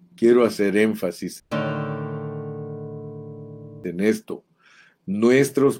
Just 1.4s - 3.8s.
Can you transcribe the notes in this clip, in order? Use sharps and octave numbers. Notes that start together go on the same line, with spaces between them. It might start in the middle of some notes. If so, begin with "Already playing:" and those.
A2 D3 D#3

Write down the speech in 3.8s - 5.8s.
en esto. Nuestros